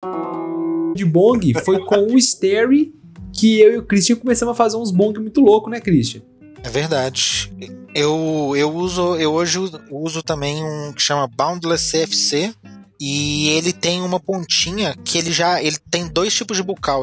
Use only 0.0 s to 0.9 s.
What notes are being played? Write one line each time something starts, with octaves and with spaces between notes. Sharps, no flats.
F#3
E3
F3
E3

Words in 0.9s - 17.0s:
de bong, foi com o Stary que eu e o Christian começamos a fazer uns bong muito louco, né, Christian? É verdade. Eu, eu uso, eu hoje uso também um que chama Boundless CFC e ele tem uma pontinha que ele já, ele tem dois tipos de bucal.